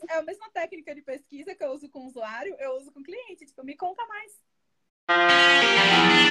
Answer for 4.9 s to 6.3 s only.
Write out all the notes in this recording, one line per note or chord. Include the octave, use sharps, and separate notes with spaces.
F3
C#4
A#3 G4
F3 G3 B3
E2
D4